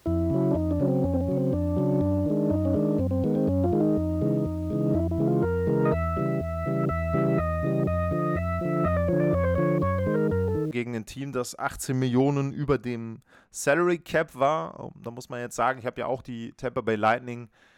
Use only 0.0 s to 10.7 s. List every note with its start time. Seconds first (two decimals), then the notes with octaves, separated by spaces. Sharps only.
0.06 F2 E4
0.30 C#3 F#3
0.51 D4
0.55 F2 D#4
0.71 D4
0.80 C#3 F#3 C#4
0.88 C4
1.04 F2 C#4
1.14 C4
1.21 C#4
1.28 C#3 F#3
1.37 C4
1.53 F2 D4
1.77 C#3 F#3
2.01 F#2
2.26 D#3 G#3
2.50 F#2 D#4
2.65 C#4
2.74 D#3 G#3 D4
2.99 F#2 C4
3.11 C4
3.24 D#3 G#3 B3
3.35 C4
3.48 F#2 C#4
3.64 F4
3.73 D#3 G#3
3.80 D#4
3.97 F2
4.21 C#3 E3 G#3
4.46 F2
4.70 C#3 E3 G#3
4.94 F2 E4
5.11 E4
5.18 C#3 E3 G#3
5.27 F4
5.43 F2 A#4
5.67 C#3 E3 G#3
5.85 D#5
5.92 E2 E5
6.16 C#3 E3 G3
6.40 E2
6.66 C#3 E3 G3
6.89 E2 E5
7.13 C#3 E3 G3
7.38 E2 D#5
7.63 C#3 E3 G3
7.87 F2 D#5
8.11 D3 F3
8.35 F2 E5
8.61 D3 F3
8.85 F2 D#5
8.97 D5
9.08 D3 F3 C#5
9.20 D5
9.33 F2 C#5
9.44 C5
9.55 D3 F3 C#5
9.82 F#2 C#5
9.98 C5
10.06 D#3 G#3
10.14 A#4
10.31 F#2 A#4
10.48 A4
10.55 D#3